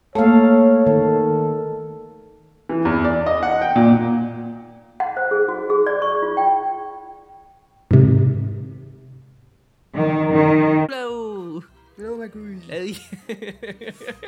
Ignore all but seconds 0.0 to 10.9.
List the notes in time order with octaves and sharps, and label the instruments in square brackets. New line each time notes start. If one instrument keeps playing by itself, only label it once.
[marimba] A3 A#3 [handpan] A4 F5 [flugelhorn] C#5
[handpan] D#3 [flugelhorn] A4
[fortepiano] E3
E2
D5
D#5
F#5
G5
A#2
[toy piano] F#5
C5
G#4
F#4
G#4
D5
C#6
F4
G5
[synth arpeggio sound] G#2 C3
[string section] D#3
D#3